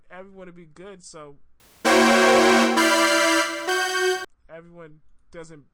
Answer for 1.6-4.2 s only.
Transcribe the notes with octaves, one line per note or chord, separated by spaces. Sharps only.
A#3 E4 F#4 C5 C#5 G5
E4 D5 B5 F6 G6 C7
F#4 G6